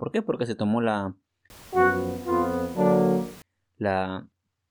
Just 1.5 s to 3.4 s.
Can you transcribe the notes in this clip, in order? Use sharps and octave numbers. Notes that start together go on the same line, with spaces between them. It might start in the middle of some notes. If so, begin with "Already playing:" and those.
F#2 F3 B3 F#4
F2 F3 B3 F4
D3 F#3 A#3 D4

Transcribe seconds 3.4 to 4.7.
la